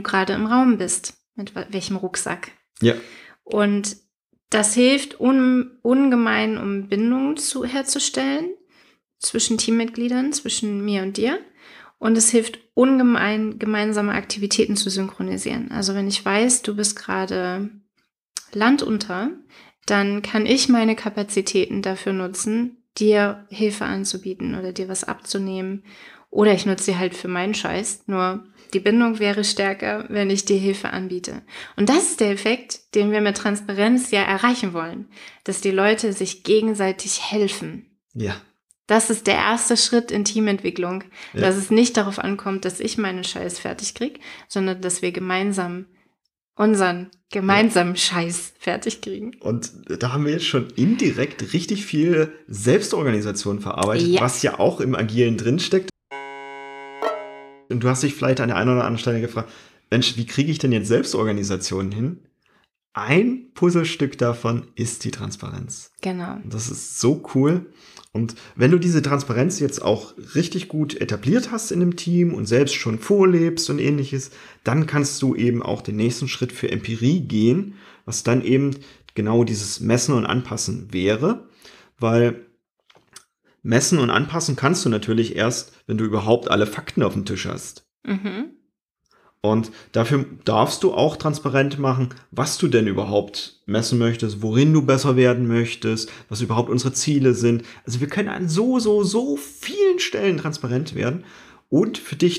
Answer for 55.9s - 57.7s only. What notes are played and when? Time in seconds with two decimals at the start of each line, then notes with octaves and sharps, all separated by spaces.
56.12 C#3
57.02 A4 D#5 E5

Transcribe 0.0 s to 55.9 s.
gerade im Raum bist, mit welchem Rucksack. Ja. Und das hilft un, ungemein, um Bindungen zu, herzustellen zwischen Teammitgliedern, zwischen mir und dir. Und es hilft ungemein, gemeinsame Aktivitäten zu synchronisieren. Also wenn ich weiß, du bist gerade Land unter, dann kann ich meine Kapazitäten dafür nutzen, dir Hilfe anzubieten oder dir was abzunehmen. Oder ich nutze sie halt für meinen Scheiß. Nur die Bindung wäre stärker, wenn ich dir Hilfe anbiete. Und das ist der Effekt, den wir mit Transparenz ja erreichen wollen. Dass die Leute sich gegenseitig helfen. Ja. Das ist der erste Schritt in Teamentwicklung. Ja. Dass es nicht darauf ankommt, dass ich meinen Scheiß fertig krieg, sondern dass wir gemeinsam unseren gemeinsamen ja. Scheiß fertig kriegen. Und da haben wir jetzt schon indirekt richtig viel Selbstorganisation verarbeitet, ja. was ja auch im Agilen drinsteckt.